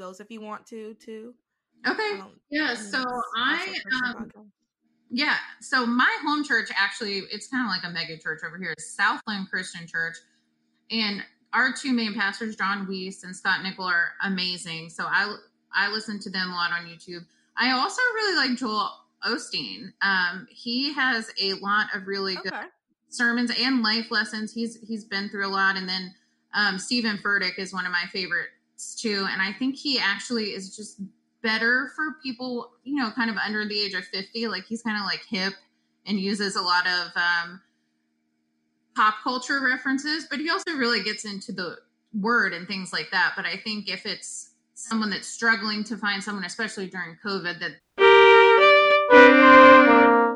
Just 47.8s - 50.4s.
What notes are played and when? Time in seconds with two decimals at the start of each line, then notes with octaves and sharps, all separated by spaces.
47.99 G4 A#4
48.59 D5
49.11 C4 D4 B4
49.40 C5
49.87 A#3